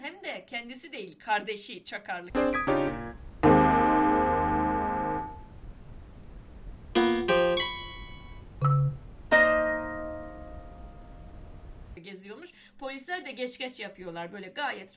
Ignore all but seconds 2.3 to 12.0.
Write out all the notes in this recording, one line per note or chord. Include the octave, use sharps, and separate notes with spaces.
C4 D4 G#4 C5 D5
D#6 G#6 B6 D7
C#3 D4 D#4 F4 G4 C#5
A#2
D#2 D#3 G#3 C4
A#3 B3 F4
F3 G4
B5 C#6
C#3 E6
A#3 D#4 C5 D#5